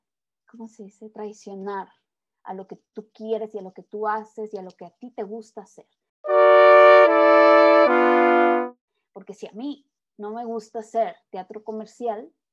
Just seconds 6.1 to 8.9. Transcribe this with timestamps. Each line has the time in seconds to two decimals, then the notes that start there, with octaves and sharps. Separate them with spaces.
6.26 F#4 A#4 D5
7.06 E4 A4 D5
7.86 B3 D4 F4